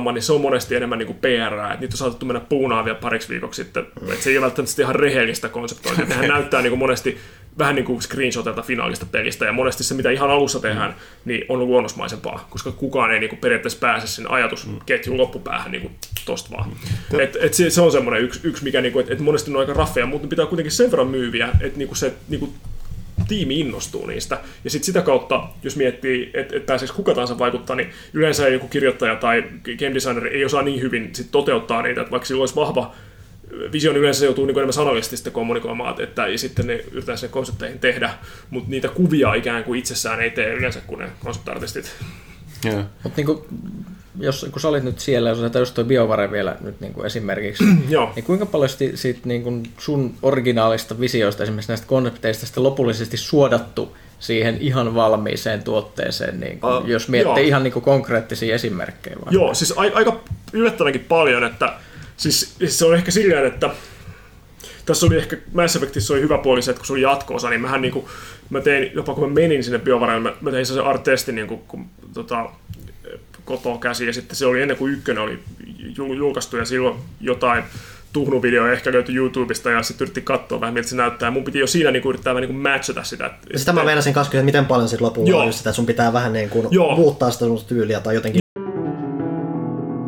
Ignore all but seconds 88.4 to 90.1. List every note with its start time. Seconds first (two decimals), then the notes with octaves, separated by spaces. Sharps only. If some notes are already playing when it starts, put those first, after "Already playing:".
88.56 G3
88.66 F#3
88.76 E3
88.85 D3
89.03 C#3
89.19 E3
89.38 D3
89.54 B2
89.77 C#3
89.90 B2